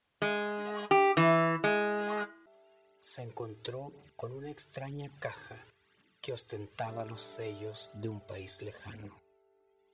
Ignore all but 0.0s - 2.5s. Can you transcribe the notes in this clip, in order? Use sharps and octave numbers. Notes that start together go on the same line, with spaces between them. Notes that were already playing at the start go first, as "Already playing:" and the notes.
G#3
G4
E3
G#3